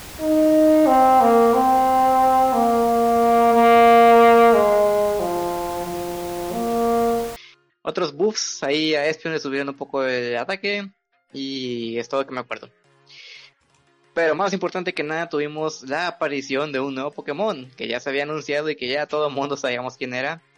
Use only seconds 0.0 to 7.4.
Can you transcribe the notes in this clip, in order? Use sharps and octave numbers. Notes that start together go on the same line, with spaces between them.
D#4
C4
A#3
C4
A#3
A#3
G#3
F3
F3
A#3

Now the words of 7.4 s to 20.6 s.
Otros buffs, ahí a Espion le subieron un poco el ataque. Y es todo lo que me acuerdo. Pero más importante que nada, tuvimos la aparición de un nuevo Pokémon, que ya se había anunciado y que ya todo el mundo sabíamos quién era